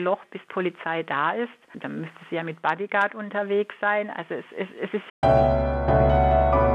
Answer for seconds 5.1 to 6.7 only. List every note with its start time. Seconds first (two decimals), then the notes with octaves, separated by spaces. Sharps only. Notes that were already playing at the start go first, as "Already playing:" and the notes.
5.23 C#2 B2 A3 C#4 E5 G5
5.88 C#2 B2 A3 C#4 E5 G5
6.10 F#5
6.31 E5
6.52 B2 A3 C#4 B5 D6